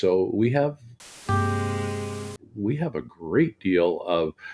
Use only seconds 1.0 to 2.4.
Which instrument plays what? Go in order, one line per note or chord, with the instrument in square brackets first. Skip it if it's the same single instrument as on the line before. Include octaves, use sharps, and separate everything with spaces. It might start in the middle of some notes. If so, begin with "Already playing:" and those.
[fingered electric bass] G2 A#3 [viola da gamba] C3 G#3 [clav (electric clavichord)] G4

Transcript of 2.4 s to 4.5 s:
we have a great deal of,